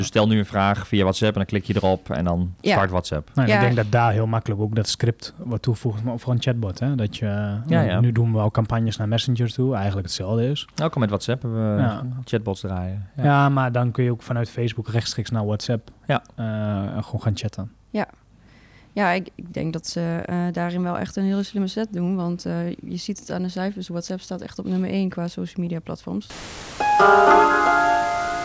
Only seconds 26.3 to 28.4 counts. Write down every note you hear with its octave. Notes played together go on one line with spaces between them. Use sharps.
G#5
G3 G#3 F5
D4 F4 G#4
F5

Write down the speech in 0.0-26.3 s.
Dus stel nu een vraag via WhatsApp en dan klik je erop en dan Ja. start WhatsApp. Nou, Ja. Ik denk dat daar heel makkelijk ook dat script wordt toegevoegd maar voor een chatbot. Hè? Dat je, Ja, ja. Nu doen we al campagnes naar messengers toe, eigenlijk hetzelfde is. Ook al met WhatsApp hebben we Ja. chatbots draaien. Ja. maar dan kun je ook vanuit Facebook rechtstreeks naar WhatsApp Ja. eh, gewoon gaan chatten. Ja, ik, ik denk dat ze eh, daarin wel echt een hele slimme set doen. Want eh, je ziet het aan de cijfers. WhatsApp staat echt op nummer 1 qua social media platforms.